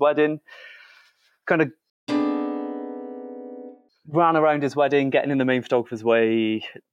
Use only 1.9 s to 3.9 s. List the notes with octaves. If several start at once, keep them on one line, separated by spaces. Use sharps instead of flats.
B3 C4 D4 D#4 G#4 A4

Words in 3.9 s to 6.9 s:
ran around his wedding, getting in the main photographer's way